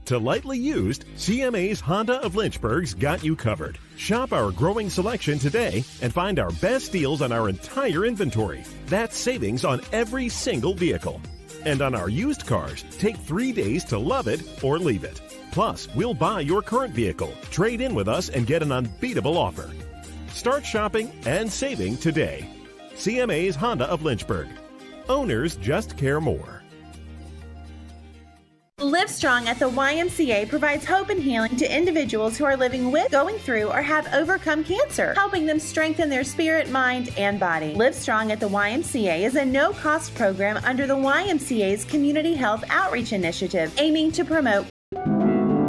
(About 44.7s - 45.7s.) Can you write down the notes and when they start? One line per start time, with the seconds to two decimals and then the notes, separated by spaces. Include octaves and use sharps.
44.92 G4 F#5
45.05 D#3 G#3 C4 E4
45.20 A3 B3 F#4 E5 F5
45.49 D4 G4 A4